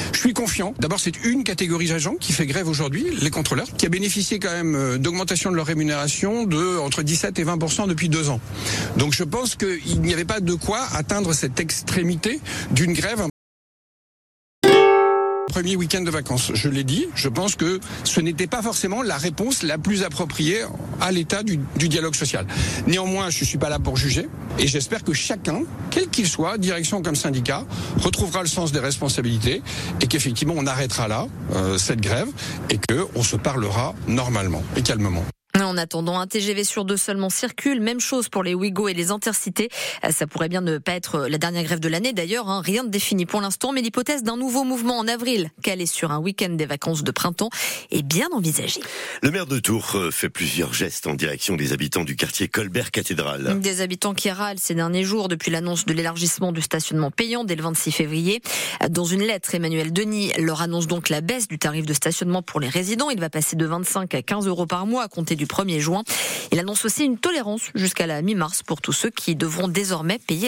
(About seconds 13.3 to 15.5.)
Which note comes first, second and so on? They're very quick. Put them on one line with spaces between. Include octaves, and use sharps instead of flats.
G4 C#5 A4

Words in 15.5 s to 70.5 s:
premier week-end de vacances. Je l'ai dit, pense que ce n'était pas forcément la réponse la plus appropriée à l'état du, dialogue social. Néanmoins, je ne suis pas là pour juger et j'espère que chacun, quel qu'il soit, direction comme syndicat, retrouvera le sens des responsabilités et qu'effectivement on arrêtera là euh, cette grève et qu'on se parlera normalement et calmement. En attendant, un TGV sur deux seulement circule. Même chose pour les Ouigo et les Intercités. Euh, ça pourrait bien ne pas être la dernière grève de l'année d'ailleurs. Hein. Rien de défini pour l'instant, mais l'hypothèse d'un nouveau mouvement en avril, calé sur un week-end des vacances de printemps, est bien envisagée. Le maire de Tours euh, fait plusieurs gestes en direction des habitants du quartier Colbert-Cathédrale. Des habitants qui râlent ces derniers jours depuis l'annonce de l'élargissement du stationnement payant dès le 26 février. Dans une lettre, Emmanuel Denis leur annonce donc la baisse du tarif de stationnement pour les résidents. Il va passer de 25 à 15 euros par mois à compter du 1er juin. Il annonce aussi une tolérance jusqu'à la mi-mars pour tous ceux qui devront désormais payer